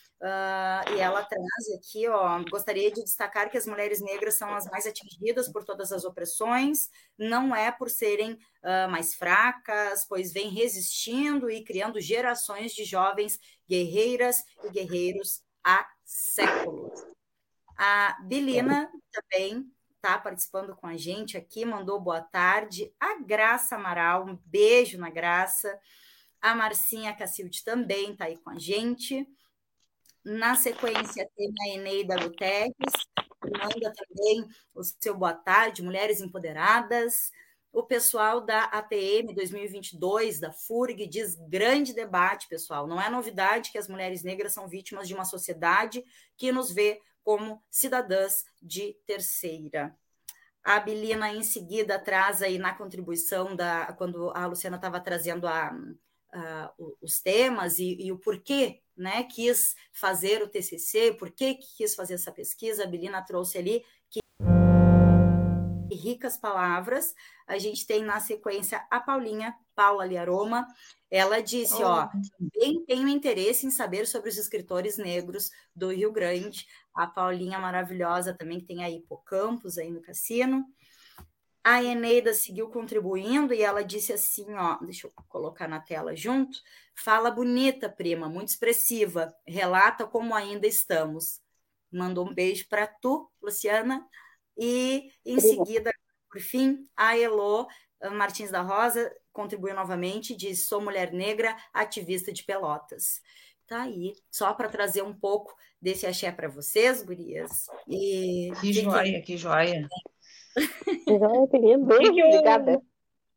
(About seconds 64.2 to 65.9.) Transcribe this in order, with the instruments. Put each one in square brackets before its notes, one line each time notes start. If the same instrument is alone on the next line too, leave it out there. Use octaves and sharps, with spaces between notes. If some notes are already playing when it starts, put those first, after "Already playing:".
[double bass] G1 F3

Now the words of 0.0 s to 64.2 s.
Uh, e ela traz aqui, ó, gostaria de destacar que as mulheres negras são as mais atingidas por todas as opressões, não é por serem uh, mais fracas, pois vem resistindo e criando gerações de jovens guerreiras e guerreiros há séculos. A Belina também está participando com a gente aqui, mandou boa tarde. A Graça Amaral, um beijo na Graça. A Marcinha Cacilde também está aí com a gente. Na sequência, tem a Eneida Guterres, que manda também o seu boa tarde, Mulheres Empoderadas. O pessoal da ATM 2022, da FURG, diz grande debate, pessoal. Não é novidade que as mulheres negras são vítimas de uma sociedade que nos vê como cidadãs de terceira. A Bilina, em seguida, traz aí na contribuição da. Quando a Luciana estava trazendo a, a, os temas e, e o porquê né, quis fazer o TCC, por que quis fazer essa pesquisa, a Belina trouxe ali, que